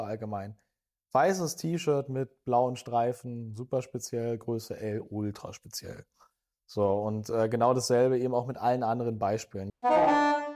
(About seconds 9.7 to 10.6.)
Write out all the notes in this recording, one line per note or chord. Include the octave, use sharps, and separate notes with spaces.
B3
D#4
F3
D#3
D4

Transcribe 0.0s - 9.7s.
allgemein. Weißes T-Shirt mit blauen Streifen, super speziell, Größe L, ultra speziell. So, und äh, genau dasselbe eben auch mit allen anderen Beispielen.